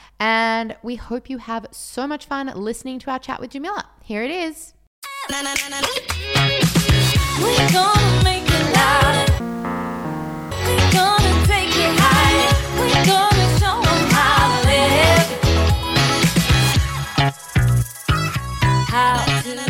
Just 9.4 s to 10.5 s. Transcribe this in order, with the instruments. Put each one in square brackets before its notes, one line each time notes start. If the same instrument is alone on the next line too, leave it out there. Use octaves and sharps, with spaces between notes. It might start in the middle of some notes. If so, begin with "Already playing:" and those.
Already playing: [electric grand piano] F3 A#3
F2
D#3